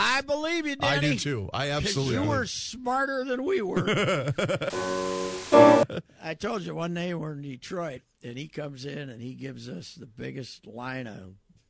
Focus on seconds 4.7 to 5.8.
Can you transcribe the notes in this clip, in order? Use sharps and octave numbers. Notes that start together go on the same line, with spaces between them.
F#2
A#2 G3 A#3 C#4 D4 E4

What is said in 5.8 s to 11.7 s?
I told you one day we're in Detroit, and he comes in and he gives us the biggest line of